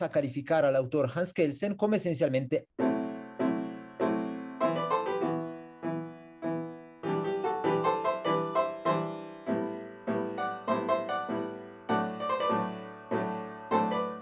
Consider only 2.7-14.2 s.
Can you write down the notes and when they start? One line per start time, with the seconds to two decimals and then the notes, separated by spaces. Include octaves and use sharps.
2.79 C3 F#3 A3 C4 E4
3.39 C3 F#3 A3 C4 E4
4.00 C3 F#3 A3 C4 E4
4.60 E3 B3 E4 C5 E5
4.76 B4 D5
4.90 A4 C5
5.06 G4 B4
5.21 E3 B3 E4 F#4
5.83 E3 B3 E4
6.42 E3 B3 E4
7.03 E3 G3 D4 G4
7.24 G4
7.44 F#4 A4
7.64 E3 G3 D4 G4 B4
7.84 A4 C5
8.04 C5 E5
8.25 E3 G3 D4 B4 D5
8.55 C5 E5
8.85 E3 G3 D4 C5 E5
9.46 A2 G3 B3 E4
10.07 A2 G3 B3 E4
10.38 D5 F#5
10.68 A2 G3 B3 E4 C5 E5
10.89 C5 E5
11.09 D5 F#5
11.29 A2 G3 B3 E4
11.89 A2 F#3 A3 D4 D5 F#5
12.20 D5
12.29 C5
12.40 B4 D5
12.49 A2 F#3 A3 D4
13.11 A2 F#3 A3 D4
13.71 A2 F#3 A3 D4 A4 C5
13.91 B4 D5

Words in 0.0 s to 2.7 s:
a calificar al autor Hans Kelsen como esencialmente